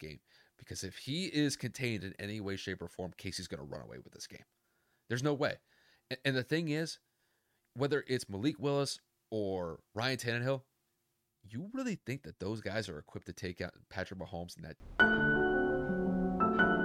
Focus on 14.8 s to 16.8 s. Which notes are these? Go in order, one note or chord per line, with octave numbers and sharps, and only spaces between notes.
A3 F#6
D3
F#4
C4
C4
F#3
F#3
F#4
A3 E6
F#3 F#6